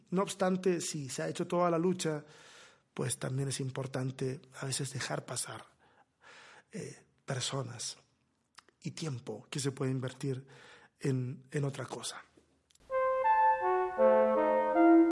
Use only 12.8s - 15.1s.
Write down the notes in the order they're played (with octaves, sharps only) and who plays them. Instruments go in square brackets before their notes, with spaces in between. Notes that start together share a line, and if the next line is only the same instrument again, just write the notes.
[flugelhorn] C5
A5
F#4
[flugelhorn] A3 [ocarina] C5
[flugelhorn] D#4
[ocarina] E4 [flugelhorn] F5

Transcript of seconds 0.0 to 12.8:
No obstante, si se ha hecho toda la lucha, pues también es importante a veces dejar pasar eh, personas y tiempo que se puede invertir en, en otra cosa.